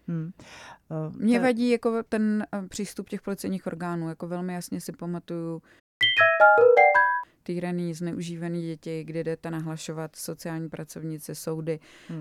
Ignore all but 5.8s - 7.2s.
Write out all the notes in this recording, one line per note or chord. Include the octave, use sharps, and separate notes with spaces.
B6 C7 G7
E5 E6 G#6 A#6 D#7
D#5 G#5 F6
A#4 B4
D5 F#5 G5 C7
B5 G6 G#6